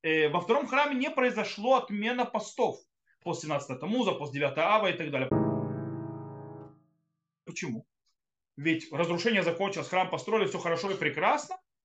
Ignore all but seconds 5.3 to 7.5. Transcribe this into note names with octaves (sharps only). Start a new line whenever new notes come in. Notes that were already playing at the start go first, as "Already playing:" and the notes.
A2 C#3 E3 G#3 D#4 G4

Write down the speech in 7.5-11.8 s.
Почему? Ведь разрушение закончилось, храм построили, все хорошо и прекрасно.